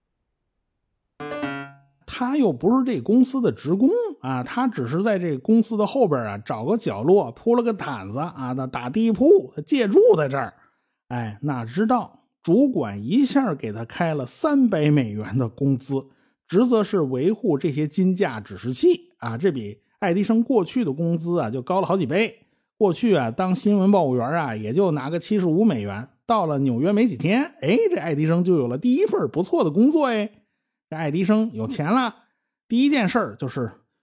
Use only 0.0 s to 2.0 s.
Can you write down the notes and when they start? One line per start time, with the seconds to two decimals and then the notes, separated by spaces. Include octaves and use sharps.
1.20 D3
1.31 D4
1.43 C#3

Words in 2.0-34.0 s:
他又不是这公司的职工啊，他只是在这公司的后边啊找个角落铺了个毯子啊，那打地铺借住在这儿。哎，哪知道主管一下给他开了三百美元的工资，职责是维护这些金价指示器啊，这比爱迪生过去的工资啊就高了好几倍。过去啊，当新闻报务员啊，也就拿个七十五美元。到了纽约没几天，哎，这爱迪生就有了第一份不错的工作哎。这爱迪生有钱了，第一件事就是